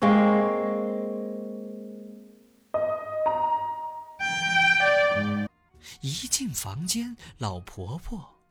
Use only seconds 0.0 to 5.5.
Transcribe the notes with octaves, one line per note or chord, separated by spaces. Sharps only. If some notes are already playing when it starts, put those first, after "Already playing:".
G#3 A#3 C4 C#5
D#5
A#5
G5
D5
G#2